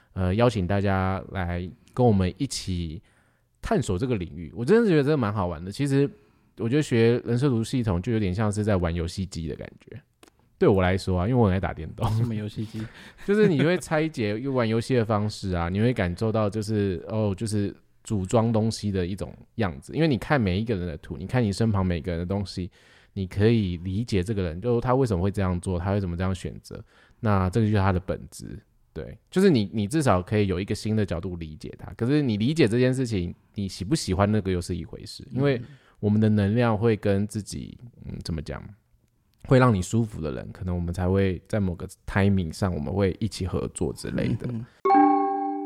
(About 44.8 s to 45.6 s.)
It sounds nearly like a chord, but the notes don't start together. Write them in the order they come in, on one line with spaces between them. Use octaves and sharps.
G4 G5 D4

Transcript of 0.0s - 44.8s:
呃邀请大家来跟我们一起探索这个领域，我真的觉得这个蛮好玩的，其实。我觉得学人设图系统就有点像是在玩游戏机的感觉，对我来说啊，因为我很爱打电动。什么游戏机？就是你会拆解又玩游戏的方式啊，你会感受到就是哦，就是组装东西的一种样子。因为你看每一个人的图，你看你身旁每个人的东西，你可以理解这个人，就他为什么会这样做，他为什么这样选择。那这个就是他的本质，对，就是你你至少可以有一个新的角度理解他。可是你理解这件事情，你喜不喜欢那个又是一回事，因为。我们的能量会跟自己，嗯，怎么讲？会让你舒服的人，可能我们才会在某个 timing 上，我们会一起合作之类的。